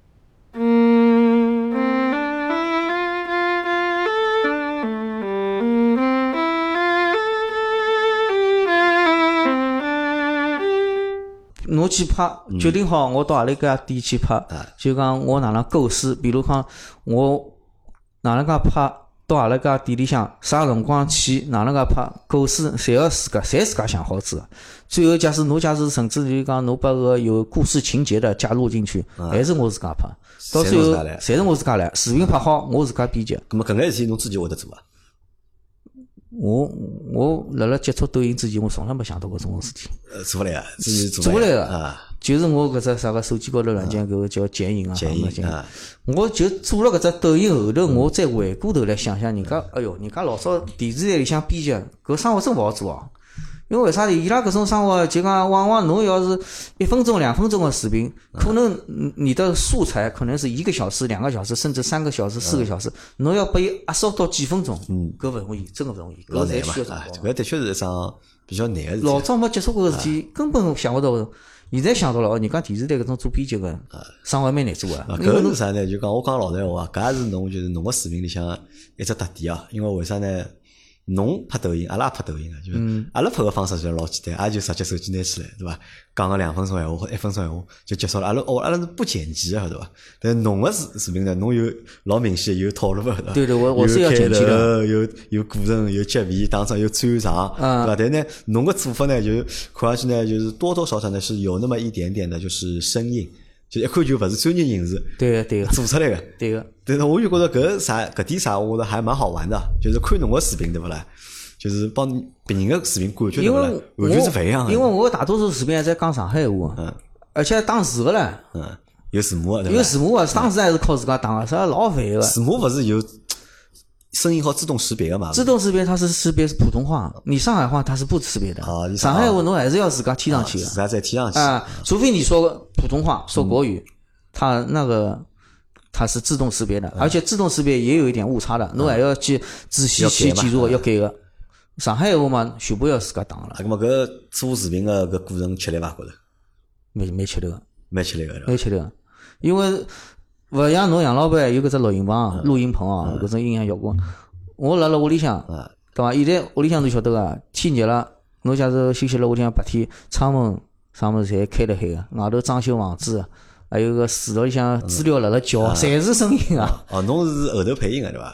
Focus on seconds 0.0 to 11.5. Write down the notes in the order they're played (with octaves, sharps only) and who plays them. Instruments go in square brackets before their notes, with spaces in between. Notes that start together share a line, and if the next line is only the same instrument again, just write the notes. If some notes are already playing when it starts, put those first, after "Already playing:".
[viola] A#3
C4
D4
E4
F4
F4
F4
A4
D4
A3
G3
A#3
C4
E4
F4
A4
A4
G4
F4
E4
C4
D4
G4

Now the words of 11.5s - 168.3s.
侬去拍，决定好我到何里家店去拍，就讲我哪能构思，比如讲我哪能介拍。到阿里家店里向，啥辰光去，哪能介拍，构思，侪要自家，侪自家想好子个。最后，假使侬假使甚至就讲侬把个有故事情节的加入进去，还是我自家拍。到最后，侪是我自家来。视频拍好，我自家编辑。咁么，搿眼事体侬自己会得做伐？我我辣辣接触抖音之前，我从来没想到过这种事体。呃，做勿来啊，做勿来个啊。就是我搿只啥个手机高头软件，搿个叫剪影啊，剪影啊。我就做了搿只抖音后头，我再回过头来想想，人家，哎哟，人家老早电视台里向编辑，搿生活真勿好做哦。因为为啥呢？伊拉搿种生活就讲，往往侬要是一分钟、两分钟的视频，可能你的素材可能是一个小时、两个小时，甚至三个小时、四个小时，侬要把伊压缩到几分钟，搿勿容易，真个勿容易，搿才需要辰光。搿的确是一桩比较难个事体。老早没接触过个事体，根本想勿到。现在想到了哦，人家电视台搿种做编辑个，生活蛮难做个。搿是啥呢？就讲我讲老实闲话，搿也是侬就是侬个视频里向一只特点啊。因为为啥呢？侬拍抖音，阿拉也拍抖音个，就是阿拉拍个方式就老简单，也就直接手机拿起来，对伐？讲个两分钟闲话或一分钟闲话就结束了。阿拉哦，阿拉是不剪辑个，晓得伐？但侬个视视频呢，侬有老明显有套路个，对对，我我是要剪辑的。有有过程，有结尾，当中有穿插，对伐？但呢，侬个做法呢，就看上去呢，就是多多少少呢是有那么一点点的，就是生硬。就一看就勿是专业人士对个对个做出来个。对个。但是我就觉着搿啥搿点啥，我觉着还蛮好玩的，就是看侬个视频对勿啦？就是帮别人个视频感觉对勿啦？完全是勿一样个。因为我大多数视频还在讲上海话，嗯，而且打字个唻，嗯，有字幕个，有字幕个，打字还是靠自家打个，啥老烦个。字幕勿是有声音好自动识别个嘛？自动识别它是识别是普通话，你上海话它是不识别的。啊，上海话侬还是要自家贴上去的，自家再贴上去啊，除非你说普通话，说国语，它那个。它是自动识别的，而且自动识别也有一点误差的，侬还要去仔细去记住要改个。上海话嘛，全部要自家打了。那么搿做视频个搿过程吃力伐？觉着？蛮蛮吃力个，蛮吃力个，蛮吃力个。因为勿像侬杨老板有搿只录音棚、录音棚啊，搿种音响效果。我辣辣屋里向，对伐？现在屋里向都晓得个，天热了，侬假如休息辣屋里向，白天窗门啥物事侪开了海个，外头装修房子。还有个树头里向知了辣辣叫，侪是声音啊！哦，侬是后头配音个对伐？